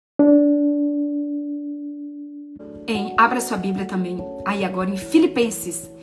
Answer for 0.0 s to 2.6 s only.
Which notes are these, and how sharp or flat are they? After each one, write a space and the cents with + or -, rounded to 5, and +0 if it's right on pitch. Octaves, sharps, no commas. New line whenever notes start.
D4 -15